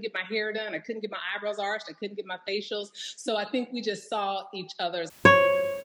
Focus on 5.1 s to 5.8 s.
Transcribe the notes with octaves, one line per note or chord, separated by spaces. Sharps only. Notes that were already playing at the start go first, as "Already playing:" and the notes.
C#5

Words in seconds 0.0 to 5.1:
get my hair done, I couldn't get my eyebrows arched, I couldn't get my facials. So I think we just saw each other's